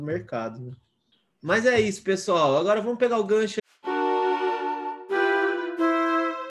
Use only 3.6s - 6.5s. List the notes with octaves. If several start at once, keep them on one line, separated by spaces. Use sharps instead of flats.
D4 F#4 A#4 A5
E4 F4 G4 B4
E4 C5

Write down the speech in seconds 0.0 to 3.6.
mercado, né? Mas é isso, pessoal. Agora vamos pegar o gancho